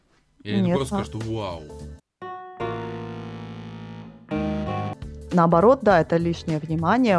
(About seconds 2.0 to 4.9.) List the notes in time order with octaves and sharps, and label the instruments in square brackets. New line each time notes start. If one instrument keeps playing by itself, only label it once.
[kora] F#4
[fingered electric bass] A1 [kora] A#3 F4 F#4
[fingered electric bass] D#2 G#3 [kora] D#3
[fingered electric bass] G#2 G3 [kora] C4 F#4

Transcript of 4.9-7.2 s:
Наоборот, да, это лишнее внимание.